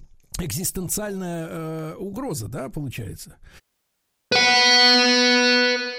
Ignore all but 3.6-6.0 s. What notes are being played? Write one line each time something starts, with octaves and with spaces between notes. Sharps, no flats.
B4 F#5